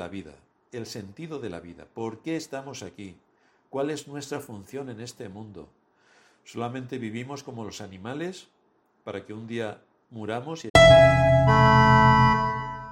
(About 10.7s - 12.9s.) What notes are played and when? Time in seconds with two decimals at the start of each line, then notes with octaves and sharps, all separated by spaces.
10.75 E1 E5
10.90 E1 C3 C#4 G#5
11.47 A3 B5